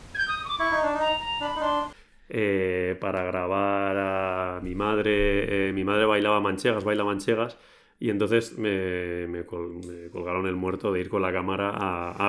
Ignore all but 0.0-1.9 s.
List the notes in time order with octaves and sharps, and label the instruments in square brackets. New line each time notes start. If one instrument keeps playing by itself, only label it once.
[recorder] G#6
G6
D#6
D#6
C#6
D6
[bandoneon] E4 [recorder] C#6
[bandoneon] D#4
D4
D#4
[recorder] A#5
A#5
[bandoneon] D4 [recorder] B5
[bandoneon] D#4
[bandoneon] D4 [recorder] C6